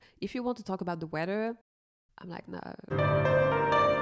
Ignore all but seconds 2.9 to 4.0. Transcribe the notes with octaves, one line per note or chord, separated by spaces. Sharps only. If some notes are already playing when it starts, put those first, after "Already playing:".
Already playing: A1 G2 D3 G3 C5
D5
C5
A#4
D5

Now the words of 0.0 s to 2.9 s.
if you want to talk about the weather, I'm like, no.